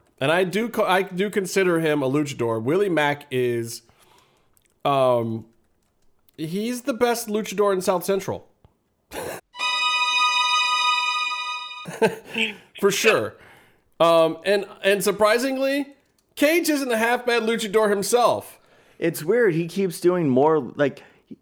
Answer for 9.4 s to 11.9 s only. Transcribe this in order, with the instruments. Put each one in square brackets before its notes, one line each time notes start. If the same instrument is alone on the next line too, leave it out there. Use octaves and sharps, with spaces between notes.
[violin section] B5 D#6